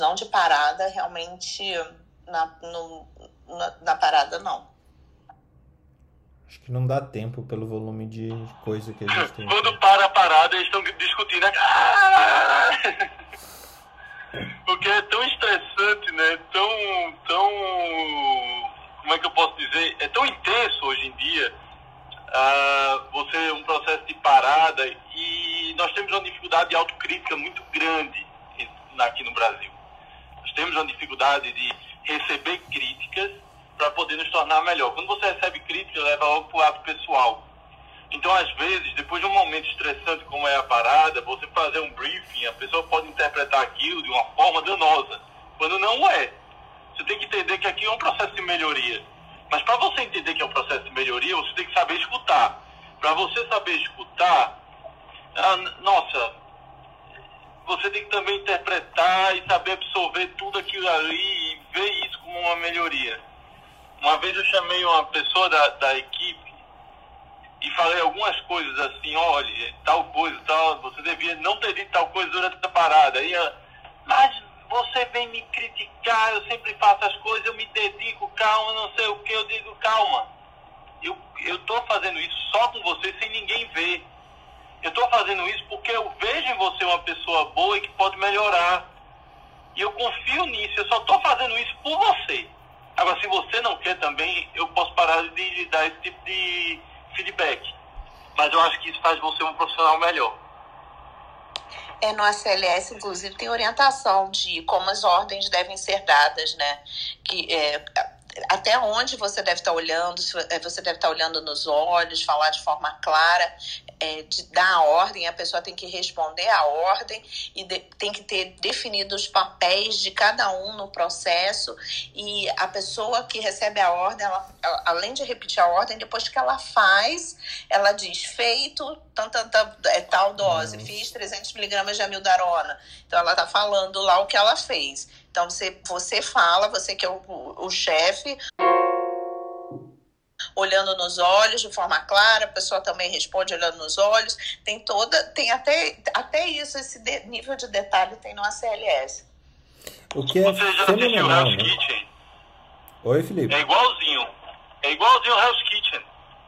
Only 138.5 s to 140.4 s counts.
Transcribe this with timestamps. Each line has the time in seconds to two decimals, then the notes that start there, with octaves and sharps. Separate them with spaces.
138.59 F4 F#4 A#4 C5 C#5